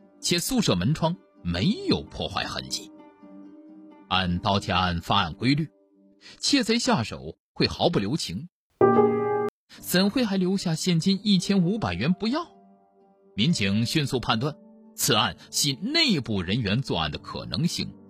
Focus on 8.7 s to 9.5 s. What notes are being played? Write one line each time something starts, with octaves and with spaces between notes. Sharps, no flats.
A#2 G4
G#4